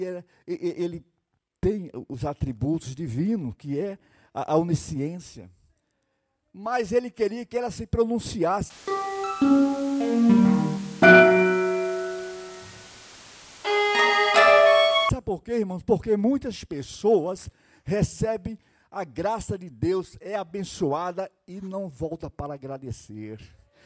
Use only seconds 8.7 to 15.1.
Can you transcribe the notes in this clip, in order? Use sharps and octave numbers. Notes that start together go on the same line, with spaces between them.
G4
E6
C#4
A#3
G3
D#3
F#3 E5 F#6 D7
G#4
D#5 A#5
D5 E5 D#6
C#6